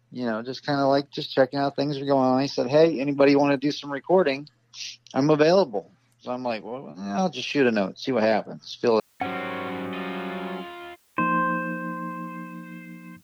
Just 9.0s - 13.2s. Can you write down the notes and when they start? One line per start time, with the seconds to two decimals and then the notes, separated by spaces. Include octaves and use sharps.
9.21 G#2 F#3 G3 C4 C#4 C5 F#5
9.94 F4 D#5
11.18 F3 A#3 D#4 C5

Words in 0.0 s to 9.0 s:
You know, just kind of like just checking out things are going on. He said, "Hey, anybody want to do some recording? I'm available." So I'm like, "Well, I'll just shoot a note, see what happens, fill